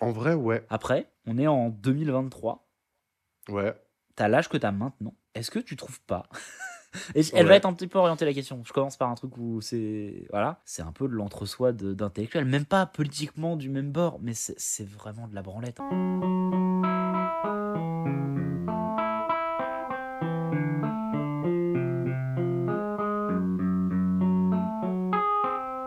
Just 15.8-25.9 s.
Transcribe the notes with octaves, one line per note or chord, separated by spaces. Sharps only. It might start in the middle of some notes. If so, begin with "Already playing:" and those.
Already playing: C#4
F#3
F#3
F#3
E4
E4
G#3
E3
C#3
F2
A3
E4
E4
C4
C4
E3
D3
A3
D3
F3
C3
C3
F3
G#3
G#3
F#2
F#2
F#2
F#3
A3
F#3
G#4
C4